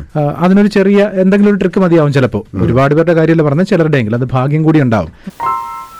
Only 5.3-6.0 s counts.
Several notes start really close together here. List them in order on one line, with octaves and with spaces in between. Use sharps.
A#5 C6 E6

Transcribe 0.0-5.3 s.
അതിനൊരു ചെറിയ എന്തെങ്കിലും ഒരു ട്രിക്ക് മതിയാവും ചിലപ്പോൾ. ഒരുപാട് പേരുടെ കാര്യമല്ല പറഞ്ഞാൽ ചിലരുടെയെങ്കിലും. അത് ഭാഗ്യം കൂടി ഉണ്ടാവും.